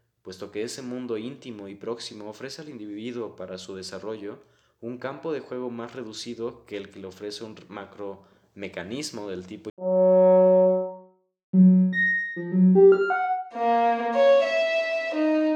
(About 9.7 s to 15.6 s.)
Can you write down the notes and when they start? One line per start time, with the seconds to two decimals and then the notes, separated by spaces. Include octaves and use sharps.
9.80 F#3
11.53 F#3
11.93 A#6
12.36 F3
12.52 F#3
12.75 G4
12.92 F6
13.10 F#5
13.54 A#3
14.14 C#5
14.44 E5
15.15 D#4